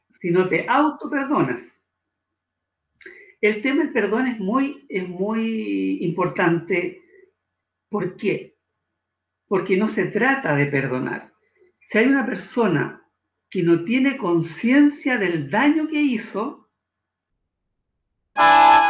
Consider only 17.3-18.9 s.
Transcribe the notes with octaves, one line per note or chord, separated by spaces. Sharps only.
D4 E4 G#5 A5